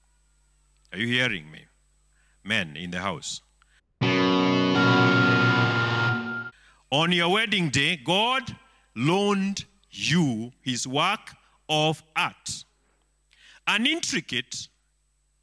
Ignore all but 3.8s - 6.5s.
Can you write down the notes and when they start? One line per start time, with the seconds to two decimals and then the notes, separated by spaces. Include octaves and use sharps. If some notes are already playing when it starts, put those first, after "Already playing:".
4.02 F#2 B2
4.75 A#2 F#4 F6